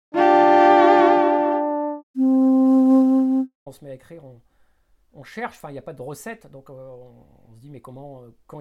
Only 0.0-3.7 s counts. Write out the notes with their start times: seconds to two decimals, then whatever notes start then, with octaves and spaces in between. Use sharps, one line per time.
0.15 D4 F4 G4
2.16 C4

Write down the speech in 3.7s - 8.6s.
on se met à écrire, on, cherche, enfin il n'y a pas de recette, donc on, on, se dit mais comment, quand